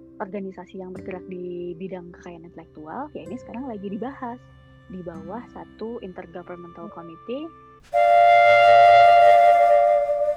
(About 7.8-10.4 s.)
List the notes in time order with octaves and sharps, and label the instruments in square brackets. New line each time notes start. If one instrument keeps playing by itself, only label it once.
[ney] D5 [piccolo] F5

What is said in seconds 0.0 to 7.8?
organisasi yang bergerak di bidang kekayaan intelektual, ya ini sekarang lagi dibahas di bawah satu intergovernmental committee